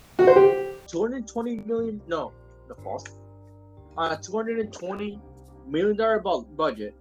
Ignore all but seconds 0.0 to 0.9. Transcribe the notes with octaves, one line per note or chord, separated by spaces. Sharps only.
F#4
C5
G4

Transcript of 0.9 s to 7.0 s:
Two hundred twenty million. No, the false. On a two hundred and twenty million dollar bu- budget.